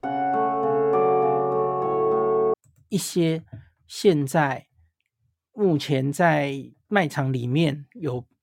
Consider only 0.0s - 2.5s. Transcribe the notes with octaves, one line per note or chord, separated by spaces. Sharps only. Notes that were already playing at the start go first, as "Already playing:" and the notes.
C#3 F#5
A3
C#3
F#3 D5
C#3
A3
A2 C#5
A2